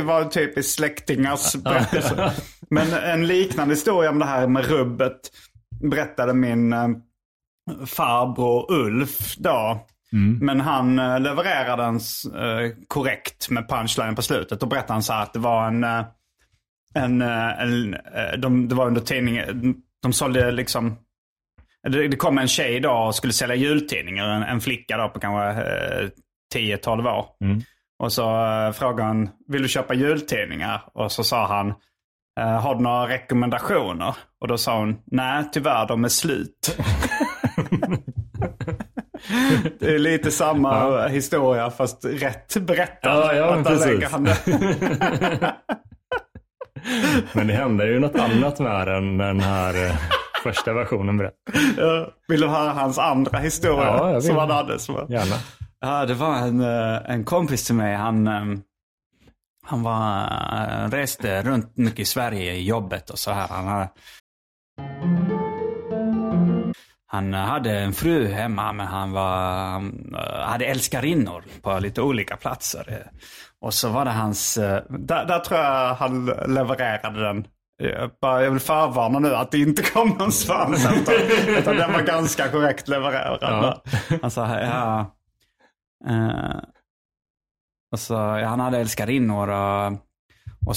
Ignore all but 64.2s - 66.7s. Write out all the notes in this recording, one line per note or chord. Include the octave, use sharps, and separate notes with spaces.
C#3
F3
G3
A4
A#4
A3
G4
F3
A#3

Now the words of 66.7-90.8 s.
han hade en fru hemma, men han var, han, hade älskarinnor på lite olika platser. Och så var det hans, där, där tror jag han levererade den. Jag, bara, jag vill förvarna nu att det inte kom någon svans. Utan, utan den var ganska korrekt levererad. Ja. Han sa, ja. eh, och så, ja, han hade älskarinnor och, och